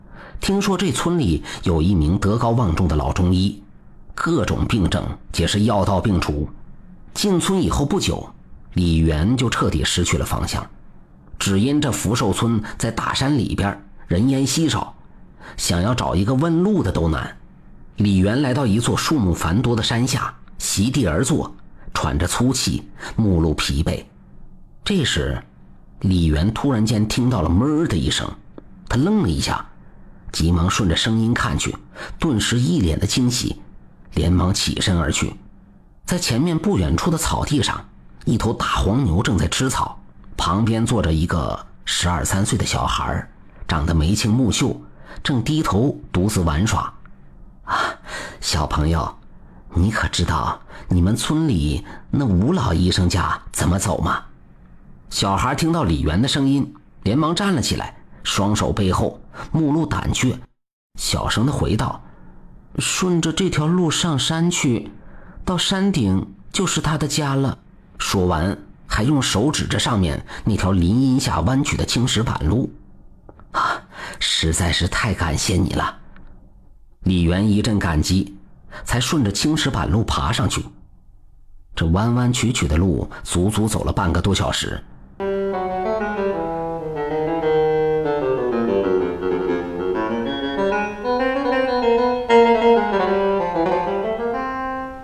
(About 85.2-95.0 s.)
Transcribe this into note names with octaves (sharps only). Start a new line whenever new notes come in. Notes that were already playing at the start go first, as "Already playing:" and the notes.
Already playing: G3
F#3
F#3
A3
G#3
G3
E3
D#3
D3
D#3
E3
D#3
D3
C3
B2
A#2
G2
F#2
F2
F#2
F2
F#2
F2
F2
F#2
A2
A#2
C#3
C#3
G3
G#3
B3
C4
C#4
B3
C4
B3
A#3
B3
A#3
A#3
A3
A#3
G#3
G3
F#3
G3
F3
E3
F#3
F3
G3
A3
A#3
C4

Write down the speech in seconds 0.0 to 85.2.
听说这村里有一名德高望重的老中医，各种病症皆是药到病除。进村以后不久，李元就彻底失去了方向。只因这福寿村在大山里边，人烟稀少，想要找一个问路的都难。李元来到一座树木繁多的山下，席地而坐，喘着粗气，目露疲惫。这时，李元突然间听到了“哞”的一声，他愣了一下，急忙顺着声音看去，顿时一脸的惊喜，连忙起身而去。在前面不远处的草地上，一头大黄牛正在吃草。旁边坐着一个十二三岁的小孩，长得眉清目秀，正低头独自玩耍。啊，小朋友，你可知道你们村里那吴老医生家怎么走吗？小孩听到李元的声音，连忙站了起来，双手背后，目露胆怯，小声的回道：“顺着这条路上山去，到山顶就是他的家了。”说完。还用手指着上面那条林荫下弯曲的青石板路，啊，实在是太感谢你了！李元一阵感激，才顺着青石板路爬上去。这弯弯曲曲的路，足足走了半个多小时，